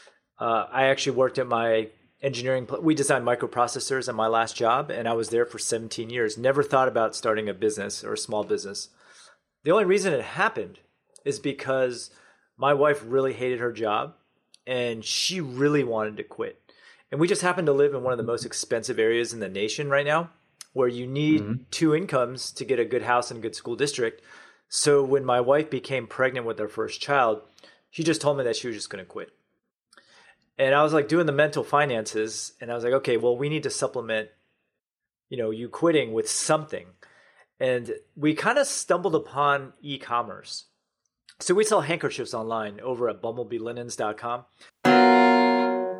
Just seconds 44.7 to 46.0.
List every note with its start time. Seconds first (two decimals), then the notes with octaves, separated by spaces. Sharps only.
44.85 F#3 B3 F4 F#4 A#4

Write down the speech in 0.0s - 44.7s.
Uh, I actually worked at my engineering. We designed microprocessors at my last job, and I was there for 17 years. Never thought about starting a business or a small business. The only reason it happened is because my wife really hated her job, and she really wanted to quit. And we just happen to live in one of the most expensive areas in the nation right now, where you need mm-hmm. two incomes to get a good house and a good school district. So when my wife became pregnant with our first child, she just told me that she was just going to quit. And I was like doing the mental finances, and I was like, okay, well, we need to supplement, you know, you quitting with something. And we kind of stumbled upon e-commerce. So we sell handkerchiefs online over at bumblebeelinens.com.